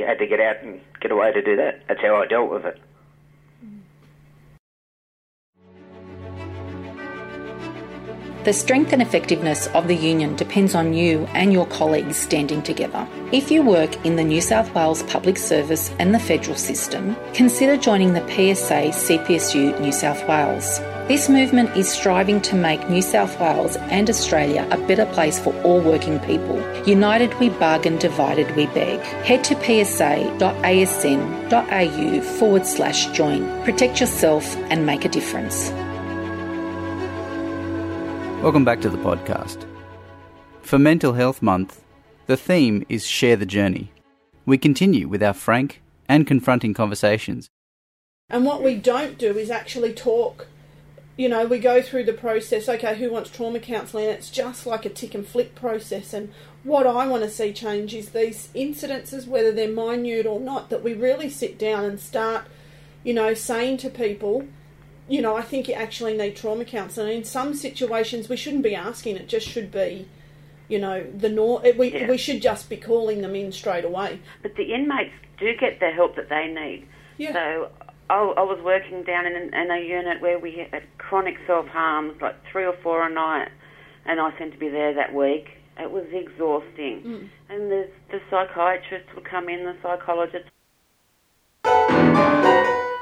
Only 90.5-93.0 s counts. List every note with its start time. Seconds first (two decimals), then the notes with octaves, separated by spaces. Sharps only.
91.65 A4 B4 F#5
91.88 E2 G#2 B2 D3 E3 B3
92.14 G#1 D3 G#3 D5 G#5 D6
92.42 F#4 B4 C5 F#5 A#5 B5
92.64 B4